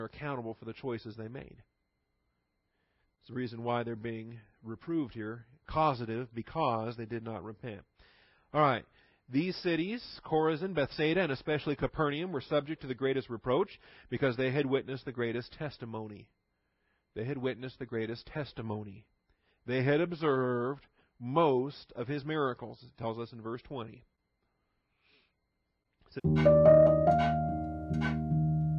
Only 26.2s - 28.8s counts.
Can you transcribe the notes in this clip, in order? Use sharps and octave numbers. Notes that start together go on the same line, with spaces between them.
D#2
D5
D#3 D#5
D#5
D#2 F5
D#3
D#2
D#3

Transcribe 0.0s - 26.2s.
accountable for the choices they made. It's the reason why they're being reproved here, causative, because they did not repent. All right. These cities, Chorazin, Bethsaida, and especially Capernaum, were subject to the greatest reproach because they had witnessed the greatest testimony. They had witnessed the greatest testimony. They had observed most of his miracles, it tells us in verse 20. So